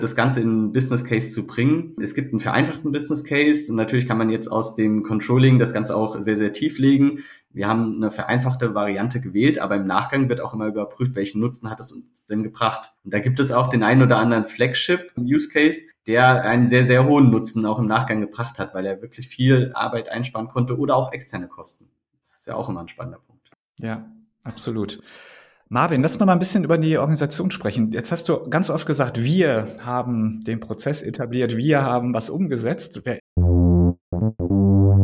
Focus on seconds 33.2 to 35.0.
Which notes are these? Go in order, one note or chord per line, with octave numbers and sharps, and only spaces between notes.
F2
F2
A2
F2
G2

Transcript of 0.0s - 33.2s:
das Ganze in einen Business Case zu bringen. Es gibt einen vereinfachten Business Case. Natürlich kann man jetzt aus dem Controlling das Ganze auch sehr, sehr tief legen. Wir haben eine vereinfachte Variante gewählt, aber im Nachgang wird auch immer überprüft, welchen Nutzen hat es uns denn gebracht. Und da gibt es auch den einen oder anderen Flagship Use Case, der einen sehr, sehr hohen Nutzen auch im Nachgang gebracht hat, weil er wirklich viel Arbeit einsparen konnte oder auch externe Kosten. Das ist ja auch immer ein spannender Punkt. Ja, absolut. Marvin, lass noch mal ein bisschen über die Organisation sprechen. Jetzt hast du ganz oft gesagt, wir haben den Prozess etabliert, wir haben was umgesetzt. Wer